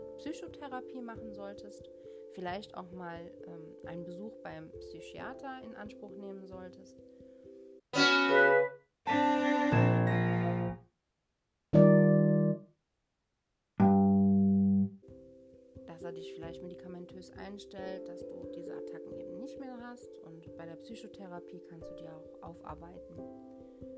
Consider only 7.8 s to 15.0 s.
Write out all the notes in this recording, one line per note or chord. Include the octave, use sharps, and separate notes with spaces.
B3 C#4 F#4
C#3 B4
C4 D4 A5 B6
A#1 G#6 E7
F3 A#6
D#3 G3 D#4 F4 A#4 D5
G2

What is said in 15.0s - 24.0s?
dass er dich vielleicht medikamentös einstellt, dass du diese Attacken eben nicht mehr hast und bei der Psychotherapie kannst du die auch aufarbeiten.